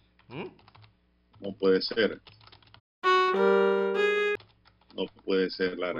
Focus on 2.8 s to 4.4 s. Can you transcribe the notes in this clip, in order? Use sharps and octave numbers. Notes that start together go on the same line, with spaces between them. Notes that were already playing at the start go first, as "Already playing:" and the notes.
F#4
G3 A#4
G#4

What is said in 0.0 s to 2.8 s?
¿Mm? No puede ser.